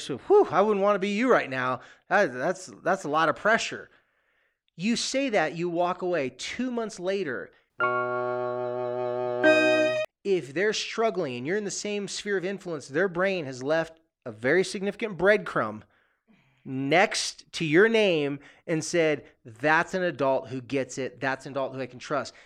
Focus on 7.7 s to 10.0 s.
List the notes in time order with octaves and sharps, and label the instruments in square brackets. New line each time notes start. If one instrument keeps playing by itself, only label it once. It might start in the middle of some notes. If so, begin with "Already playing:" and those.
[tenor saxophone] B2 [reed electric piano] C#6 F6
[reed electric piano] D#4 G6 [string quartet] D#5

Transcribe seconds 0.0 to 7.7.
So, whew, I wouldn't want to be you right now. That, that's that's a lot of pressure. You say that, you walk away. Two months later,